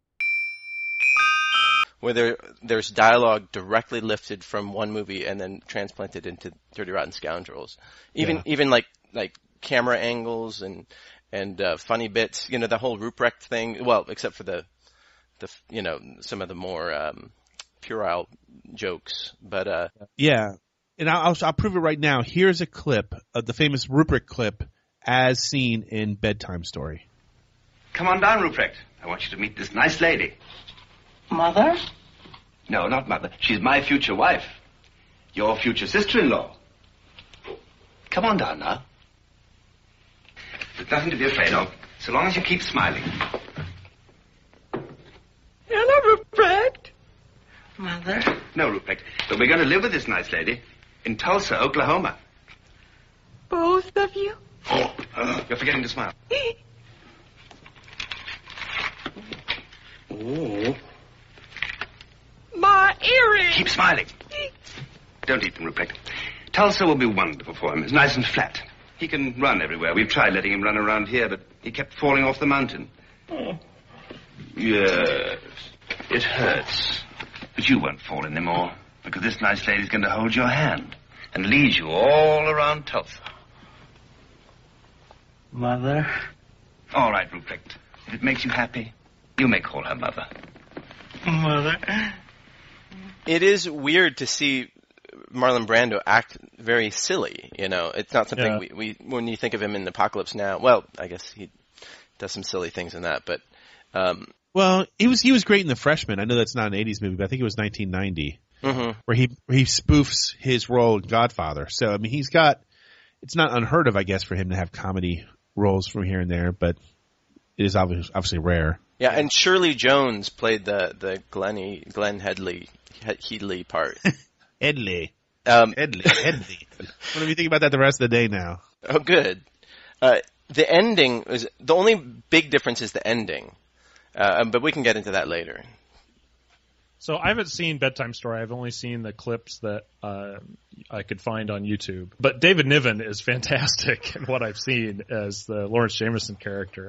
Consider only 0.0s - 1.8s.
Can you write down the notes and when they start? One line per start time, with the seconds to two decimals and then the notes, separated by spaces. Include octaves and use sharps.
0.20 D7
1.00 D7 D#7
1.17 D#6 G6
1.52 E6 G7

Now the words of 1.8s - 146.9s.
where there there's dialogue directly lifted from one movie and then transplanted into Dirty Rotten Scoundrels. Even Yeah. even like like camera angles and and uh, funny bits. You know the whole Ruprecht thing. Well, except for the the you know some of the more um, puerile jokes. But uh, Yeah, and I'll, I'll I'll prove it right now. Here's a clip of the famous Ruprecht clip as seen in Bedtime Story. Come on down, Ruprecht. I want you to meet this nice lady. Mother? No, not mother. She's my future wife. Your future sister-in-law. Come on down now. There's nothing to be afraid of, so long as you keep smiling. Hello, Ruprecht. Mother? No, Ruprecht, but we're going to live with this nice lady in Tulsa, Oklahoma. Both of you? Oh, uh, you're forgetting to smile. Oh. My earring. Keep smiling. Don't eat them, Ruprecht. Tulsa will be wonderful for him. It's nice and flat. He can run everywhere. We've tried letting him run around here, but he kept falling off the mountain. Oh. Yes. It hurts. But you won't fall anymore, because this nice lady's going to hold your hand and lead you all around Tulsa. Mother? All right, Ruprecht. If it makes you happy, you may call her mother. Mother? it is weird to see Marlon Brando act very silly. You know, it's not something Yeah. we, we when you think of him in Apocalypse Now. Well, I guess he does some silly things in that, but um, Well, he was he was great in The Freshman. I know that's not an '80s movie, but I think it was 1990, Mhm. where he where he spoofs his role in Godfather. So I mean, he's got it's not unheard of, I guess, for him to have comedy roles from here and there, but it is obviously, obviously rare. yeah, and Shirley Jones played the the Glenny Glenn Headley Headley part. Headley, Um, Headley, Headley. what do you think about that the rest of the day now? Oh, good. Uh, the ending is the only big difference is the ending, uh, but we can get into that later. So I haven't seen Bedtime Story. I've only seen the clips that uh, I could find on YouTube. But David Niven is fantastic in what I've seen as the Lawrence Jameson character.